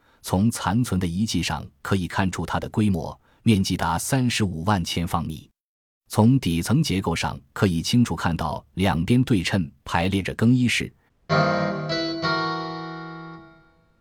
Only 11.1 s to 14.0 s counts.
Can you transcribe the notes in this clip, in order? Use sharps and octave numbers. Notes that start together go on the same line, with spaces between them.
G2 D#3 E3 A#3 C4
E4 B4
E3 F#4 A#4